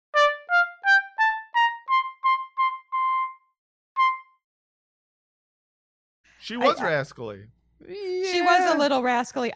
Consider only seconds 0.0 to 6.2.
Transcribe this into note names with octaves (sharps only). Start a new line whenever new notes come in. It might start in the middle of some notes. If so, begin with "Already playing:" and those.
D5
F5
G5
A5
A#5
C6
C6
C6
C6
C6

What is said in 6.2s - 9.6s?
She was I- rascally. She was a little rascally.